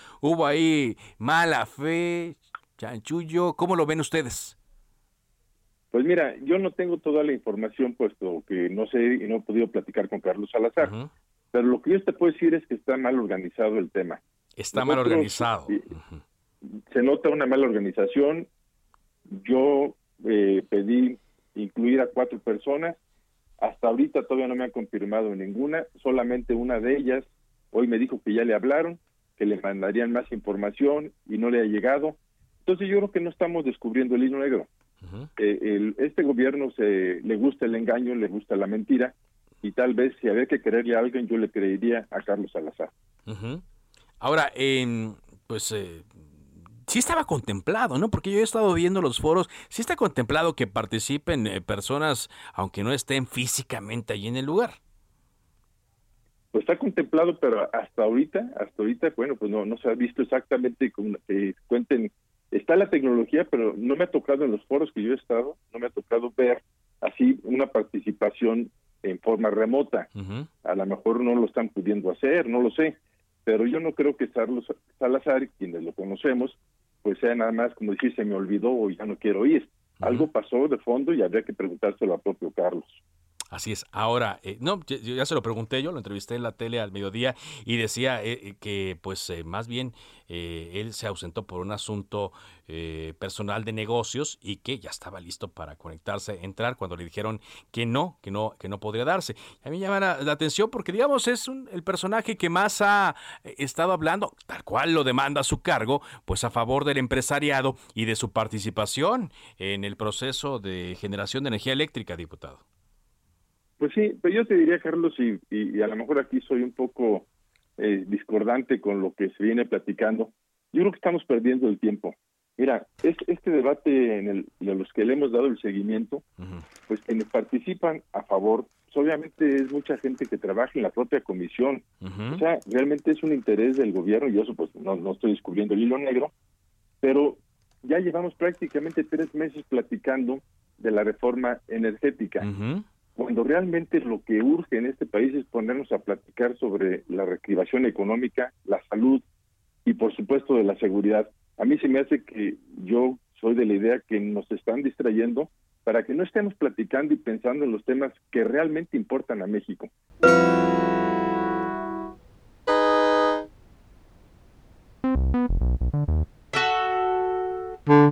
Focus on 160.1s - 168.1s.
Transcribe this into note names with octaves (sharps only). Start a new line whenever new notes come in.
F2 G3 E4 F#4 B4 C#5
D#4 G#4 B4
C4
C2
B3
F1
B1
B1
D3
D#2
F#4 A4 E5
D3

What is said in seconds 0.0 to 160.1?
¿Hubo ahí mala fe? ¿Chanchullo? ¿Cómo lo ven ustedes? Pues mira, yo no tengo toda la información, puesto que no sé y no he podido platicar con Carlos Salazar. Pero lo que yo te puedo decir es que está mal organizado el tema. Está mal organizado. Se nota una mala organización. Yo eh, pedí incluir a cuatro personas hasta ahorita todavía no me han confirmado ninguna, solamente una de ellas hoy me dijo que ya le hablaron, que le mandarían más información y no le ha llegado. Entonces yo creo que no estamos descubriendo el hilo negro. Eh, este gobierno se le gusta el engaño, le gusta la mentira y tal vez si había que creerle a alguien yo le creería a Carlos Salazar. Ahora, pues eh, sí estaba contemplado, ¿no? Porque yo he estado viendo los foros, sí está contemplado que participen eh, personas, aunque no estén físicamente allí en el lugar. Pues está contemplado, pero hasta ahorita, hasta ahorita, bueno, pues no, no se ha visto exactamente como que cuenten. Está la tecnología, pero no me ha tocado en los foros que yo he estado, no me ha tocado ver así una participación en forma remota. A lo mejor no lo están pudiendo hacer, no lo sé, pero yo no creo que Carlos Salazar, quienes lo conocemos, pues sea nada más como decir se me olvidó o ya no quiero ir. Algo pasó de fondo y habría que preguntárselo al propio Carlos. Así es. Ahora, eh, no, ya se lo pregunté yo, lo entrevisté en la tele al mediodía y decía eh, eh, que, pues, más bien él se ausentó por un asunto personal de negocios y que ya estaba listo para conectarse, entrar cuando le dijeron que no, que no, que no podría darse. A mí llama la, atención porque, digamos, es el personaje que más ha estado hablando, tal cual lo demanda su cargo, pues a favor del empresariado y de su participación en el proceso de generación de energía eléctrica, diputado. Pues sí, pero yo te diría, Carlos, y, y, a lo mejor aquí soy un poco eh, discordante con lo que se viene platicando. Yo creo que estamos perdiendo el tiempo. Mira, este debate en el, a los que le hemos dado el seguimiento, pues quienes participan a favor, pues obviamente es mucha gente que trabaja en la propia comisión. O sea, realmente es un interés del gobierno, y eso pues no, no estoy descubriendo el hilo negro, pero ya llevamos prácticamente tres meses platicando de la reforma energética cuando realmente lo que urge en este país es ponernos a platicar sobre la reactivación económica, la salud y por supuesto de la seguridad. A mí se me hace que yo soy de la idea que nos están distrayendo para que no estemos platicando y pensando en los temas que realmente importan a México.